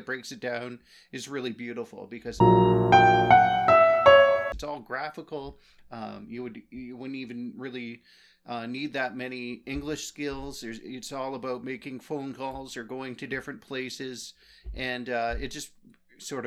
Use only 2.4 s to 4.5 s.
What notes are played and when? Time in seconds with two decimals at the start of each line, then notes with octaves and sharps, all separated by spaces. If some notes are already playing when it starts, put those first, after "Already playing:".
Already playing: A#1 A#2 F#3 A#5
2.92 G5
3.31 F#5
3.68 E5
4.06 C#5